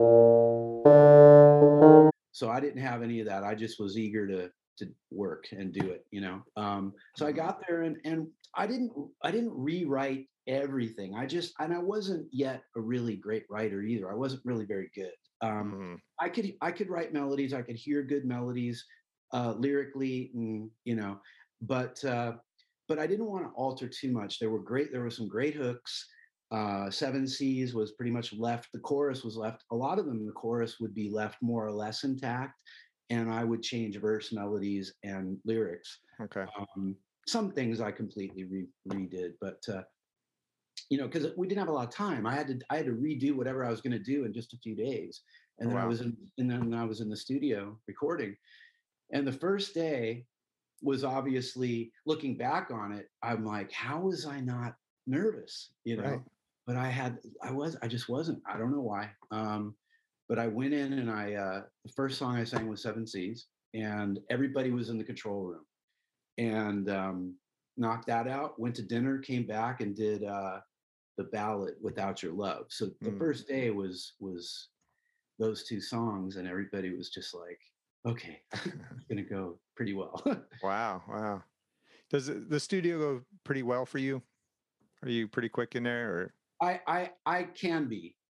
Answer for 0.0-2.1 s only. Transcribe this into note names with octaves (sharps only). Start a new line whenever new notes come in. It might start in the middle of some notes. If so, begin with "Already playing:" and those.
Already playing: A#2
D3
D3
D#3